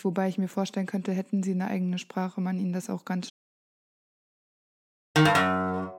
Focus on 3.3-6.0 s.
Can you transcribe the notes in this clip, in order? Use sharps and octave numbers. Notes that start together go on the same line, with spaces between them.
D#3
G2
F#2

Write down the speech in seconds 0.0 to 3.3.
Wobei ich mir vorstellen könnte, hätten sie eine eigene Sprache, man ihnen das auch ganz